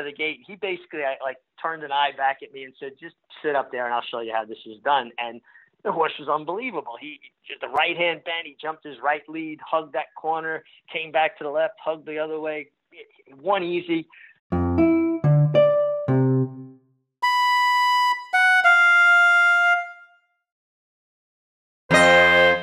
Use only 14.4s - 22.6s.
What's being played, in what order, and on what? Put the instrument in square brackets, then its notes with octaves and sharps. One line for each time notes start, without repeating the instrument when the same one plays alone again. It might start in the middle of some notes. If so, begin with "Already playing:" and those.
[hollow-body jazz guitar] F2
E4
D3
D5
C3
[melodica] B5
F#5
F5
[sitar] F2 D#5 [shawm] C5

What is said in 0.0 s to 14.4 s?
of the gate. He basically I, like turned an eye back at me and said, "Just sit up there, and I'll show you how this is done." And the horse was unbelievable. He the right hand bend. He jumped his right lead, hugged that corner, came back to the left, hugged the other way, one easy,